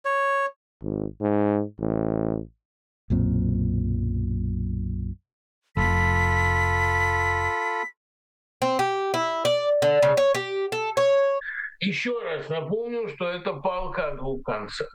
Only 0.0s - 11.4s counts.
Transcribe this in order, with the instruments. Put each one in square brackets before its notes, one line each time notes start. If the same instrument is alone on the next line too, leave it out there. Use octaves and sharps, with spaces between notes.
[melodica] C#5
[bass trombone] G#1
G#2
A1
[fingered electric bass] B1 F#2 A#2 C4
[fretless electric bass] F1 [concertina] F4 A4 B5 [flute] B6
[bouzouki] C4
G4
E4
D5
D3
C#3
C#5
G4
A4
C#5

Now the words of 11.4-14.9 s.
Еще раз напомню, что это палка о двух концах.